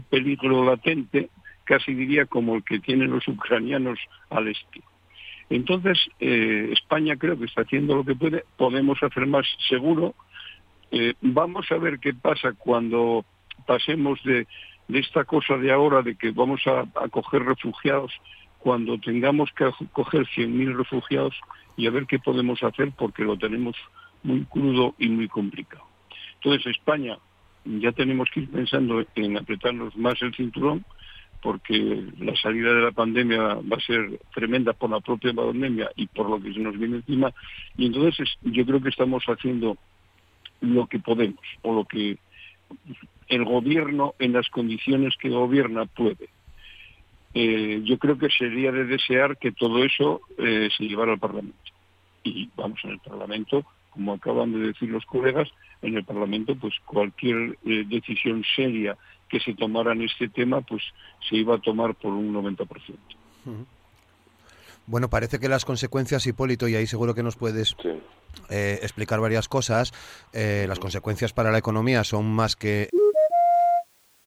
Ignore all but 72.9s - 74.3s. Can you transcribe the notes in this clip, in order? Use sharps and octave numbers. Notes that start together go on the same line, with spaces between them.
F4
G#4
D#5
F5